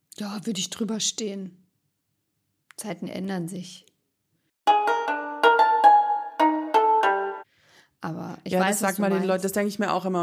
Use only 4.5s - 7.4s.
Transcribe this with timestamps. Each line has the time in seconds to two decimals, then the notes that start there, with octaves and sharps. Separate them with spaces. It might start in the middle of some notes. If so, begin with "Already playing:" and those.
4.67 G#4
4.87 A#4
5.08 D4
5.43 A#4
5.59 A5
5.84 G#5
6.39 D#4
6.74 A4
7.03 G3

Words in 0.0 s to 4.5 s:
Ja, würde ich drüber stehen. Zeiten ändern sich.